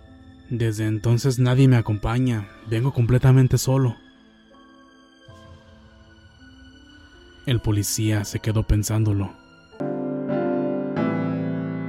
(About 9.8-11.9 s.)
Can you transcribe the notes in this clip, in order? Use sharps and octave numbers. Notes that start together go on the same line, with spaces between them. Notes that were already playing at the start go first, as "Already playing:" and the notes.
Already playing: D3 G3 C4 F4
D3 G3 C4 F4
A2 E3 G3 C4 E4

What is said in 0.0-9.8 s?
Desde entonces nadie me acompaña, vengo completamente solo. El policía se quedó pensándolo.